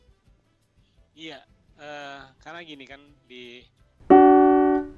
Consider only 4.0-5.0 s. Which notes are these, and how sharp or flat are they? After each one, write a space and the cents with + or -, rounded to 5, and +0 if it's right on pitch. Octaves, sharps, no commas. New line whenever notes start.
D4 -15 F#4 +25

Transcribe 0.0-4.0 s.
Iya, uh, karena gini kan di